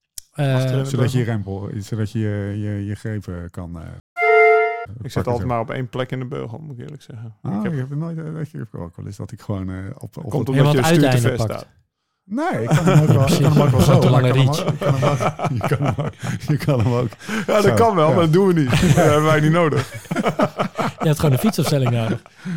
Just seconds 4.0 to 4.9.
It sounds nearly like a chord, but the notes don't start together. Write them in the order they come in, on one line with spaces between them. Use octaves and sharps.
F5 A4 A#4